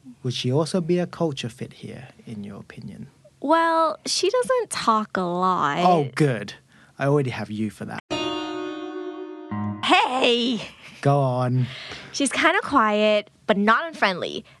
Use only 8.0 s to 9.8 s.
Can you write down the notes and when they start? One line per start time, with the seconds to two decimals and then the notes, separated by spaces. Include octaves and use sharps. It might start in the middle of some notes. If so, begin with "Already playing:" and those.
8.11 D4 D#4 F4 F#4 F7
9.51 G#2